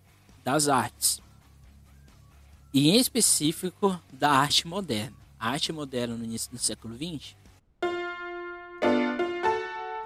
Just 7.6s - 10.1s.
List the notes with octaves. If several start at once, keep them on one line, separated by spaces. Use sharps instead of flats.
F4
B3 D4 F4 A4
F4
F#4 A4 A5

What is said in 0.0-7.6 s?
das artes. E em específico da arte moderna. A arte moderna no início do século XX,